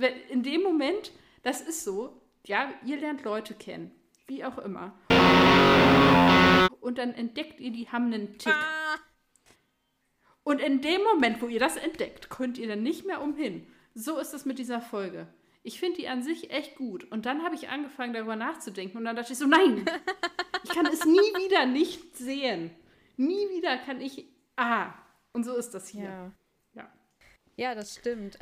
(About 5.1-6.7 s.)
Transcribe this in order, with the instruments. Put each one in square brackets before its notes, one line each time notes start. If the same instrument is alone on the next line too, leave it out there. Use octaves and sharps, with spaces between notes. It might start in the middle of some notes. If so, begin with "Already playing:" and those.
Already playing: [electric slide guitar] F2 A#4
F#3
C#3
F2
F2
F#3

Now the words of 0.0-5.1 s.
in dem Moment, das ist so, ja, ihr lernt Leute kennen. wie auch immer.